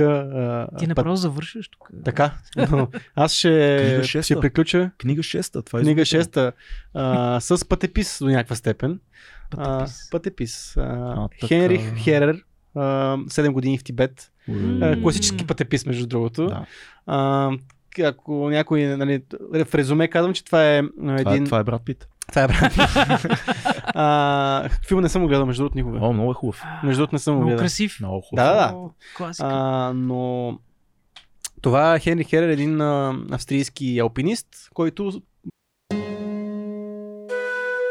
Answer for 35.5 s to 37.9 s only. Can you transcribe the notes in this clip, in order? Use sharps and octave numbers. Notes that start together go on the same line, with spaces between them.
G#3
B4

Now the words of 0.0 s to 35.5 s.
А, Ти път- направо завършваш тук. Така. Но Аз ще, Книга шеста. ще приключа Книга 6, това е книга изумително. 6 а, с пътепис до някаква степен. Пътепис. А, пътепис. А, А, така. Хенрих Херер, 7 години в Тибет. А, класически пътепис, между другото. Да. А, ако някой, нали, в резюме казвам, че това е а, Това, е, един... това е брат Пит. Това е брат. а, филма не съм го гледал, между другото, никога. О, много е хубав. Между другото не съм го Много гледал. красив. Много хубав. Да, да, да. А, но това е Хенри Херер, един а, австрийски алпинист, който